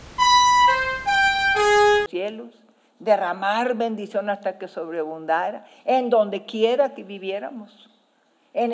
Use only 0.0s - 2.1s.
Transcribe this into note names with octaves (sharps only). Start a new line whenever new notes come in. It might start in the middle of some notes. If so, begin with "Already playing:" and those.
B5
C5
G5
G#4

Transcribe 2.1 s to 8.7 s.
cielos, derramar bendición hasta que sobreabundara, en donde quiera que viviéramos, en